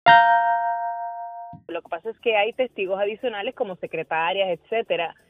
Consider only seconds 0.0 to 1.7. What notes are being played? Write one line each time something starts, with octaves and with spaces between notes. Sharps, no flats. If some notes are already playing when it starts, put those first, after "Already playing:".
F5 A#5 G6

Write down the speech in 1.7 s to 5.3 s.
Lo que pasa es que hay testigos adicionales como secretarias, etcétera,